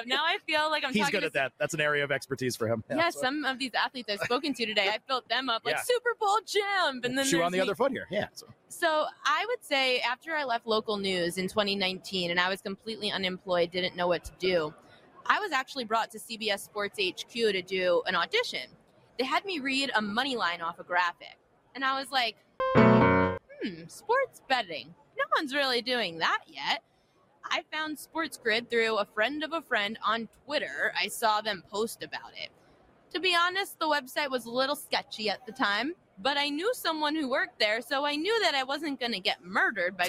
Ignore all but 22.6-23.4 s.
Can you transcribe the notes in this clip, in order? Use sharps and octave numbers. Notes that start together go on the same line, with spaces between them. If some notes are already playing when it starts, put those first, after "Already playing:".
Already playing: C5
B2 F#3 A3
F#2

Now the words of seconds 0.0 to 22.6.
Now I feel like I'm He's talking good to at that. That's an area of expertise for him. Yeah, so- some of these athletes I've spoken to today, I built them up like Yeah. Super Bowl champ, and then shoe there's on the me. other foot here. Yeah. So. So I would say after I left local news in 2019 and I was completely unemployed, didn't know what to do, I was actually brought to CBS Sports HQ to do an audition. They had me read a money line off a graphic. And I was like,